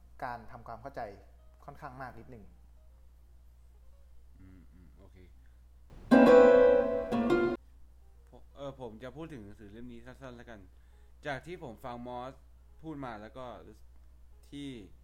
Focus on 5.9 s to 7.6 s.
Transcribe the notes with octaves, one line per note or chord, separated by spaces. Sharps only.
A#3 C4 C#4 D#4 B4 E5
C#4 B4 C5 E5 G5
A2 A#3
F4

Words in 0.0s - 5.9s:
การทำความเข้าใจค่อนข้างมากนิดหนึ่งอืมอืมโอเค